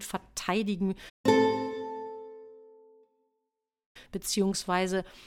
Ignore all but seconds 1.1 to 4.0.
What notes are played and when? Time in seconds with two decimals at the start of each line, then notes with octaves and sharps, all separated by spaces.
1.25 C4 A4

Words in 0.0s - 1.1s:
verteidigen,